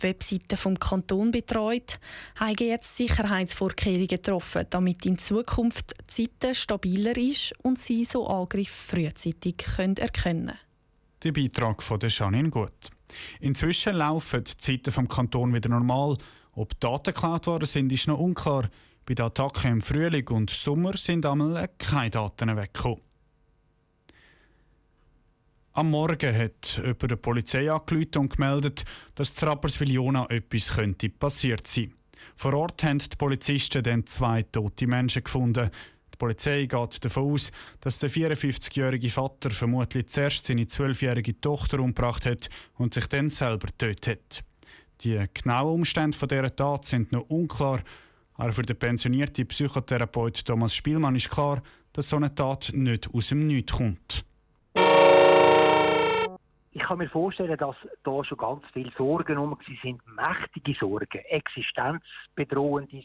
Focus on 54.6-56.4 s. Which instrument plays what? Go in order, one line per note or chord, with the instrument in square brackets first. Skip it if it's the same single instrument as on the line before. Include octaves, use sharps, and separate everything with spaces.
[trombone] D#3 [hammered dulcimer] F#3 [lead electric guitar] A4 A#4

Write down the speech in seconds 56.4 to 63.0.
Ich kann mir vorstellen, dass da schon ganz viele Sorgen um sind, mächtige Sorgen, existenzbedrohende